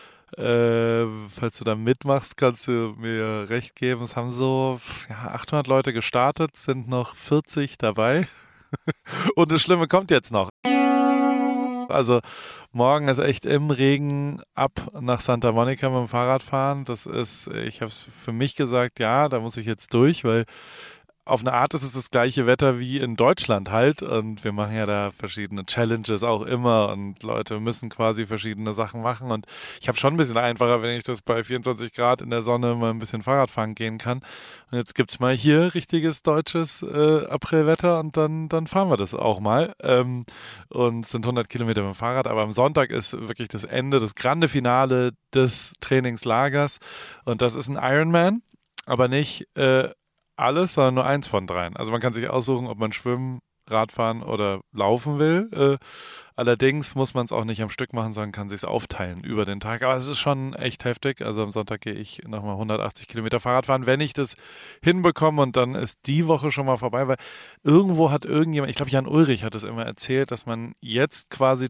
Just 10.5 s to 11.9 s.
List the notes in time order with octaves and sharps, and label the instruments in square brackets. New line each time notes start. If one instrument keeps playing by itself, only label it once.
[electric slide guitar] B3 [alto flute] C#4